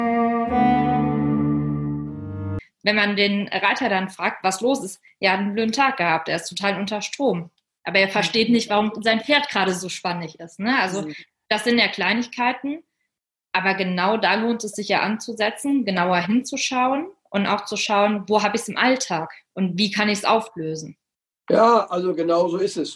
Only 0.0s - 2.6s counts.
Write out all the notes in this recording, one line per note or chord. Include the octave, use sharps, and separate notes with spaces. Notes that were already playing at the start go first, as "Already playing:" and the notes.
Already playing: A#3
D2 D3 B3
G2 D#3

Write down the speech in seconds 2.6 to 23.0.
wenn man den Reiter dann fragt, was los ist, er hat einen blöden Tag gehabt, er ist total unter Strom. Aber er versteht nicht, warum sein Pferd gerade so spannend ist. Ne? Also mhm. das sind ja Kleinigkeiten, aber genau da lohnt es sich ja anzusetzen, genauer hinzuschauen und auch zu schauen, wo habe ich es im Alltag und wie kann ich es auflösen. Ja, also genau so ist es.